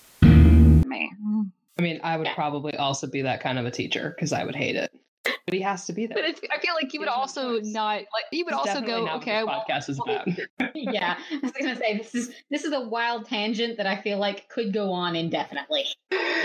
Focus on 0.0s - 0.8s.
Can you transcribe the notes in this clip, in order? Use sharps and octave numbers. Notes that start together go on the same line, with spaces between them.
A1 D#2 D#3 A#3